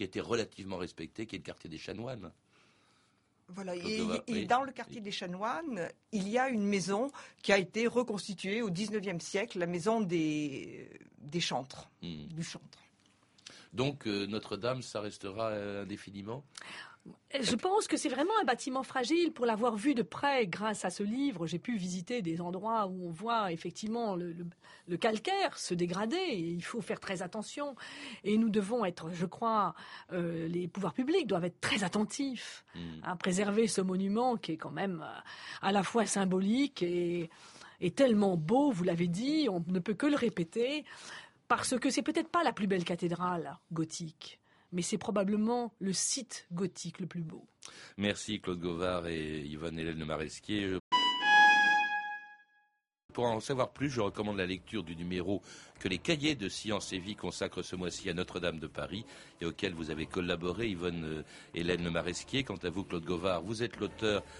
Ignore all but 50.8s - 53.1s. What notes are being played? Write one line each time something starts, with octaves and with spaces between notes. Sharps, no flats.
B5
G#5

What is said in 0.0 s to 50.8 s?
était relativement respecté, qui est le quartier des Chanoines. Voilà, et, et, dans le quartier des Chanoines, il y a une maison qui a été reconstituée au XIXe siècle, la maison des, des chantres, Hmm. du chantre. Donc euh, Notre-Dame, ça restera euh, indéfiniment? Je pense que c'est vraiment un bâtiment fragile. Pour l'avoir vu de près, grâce à ce livre, j'ai pu visiter des endroits où on voit effectivement le, le, le, calcaire se dégrader. Et il faut faire très attention. Et nous devons être, je crois, euh, les pouvoirs publics doivent être très attentifs Hmm. mmh. à préserver ce monument qui est quand même euh, à la fois symbolique et, et tellement beau. Vous l'avez dit, on ne peut que le répéter parce que c'est peut-être pas la plus belle cathédrale gothique mais c'est probablement le site gothique le plus beau. Merci Claude Gauvard et Yvonne Hélène Maresquier.